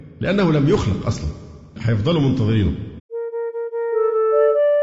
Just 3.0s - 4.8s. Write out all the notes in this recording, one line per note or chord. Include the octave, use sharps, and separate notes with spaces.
A#4
A#4
A#4
A#4
A4
A4
D5
D5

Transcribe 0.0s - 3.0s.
لأنه لم يخلق أصلا هيفضلوا منتظرينه.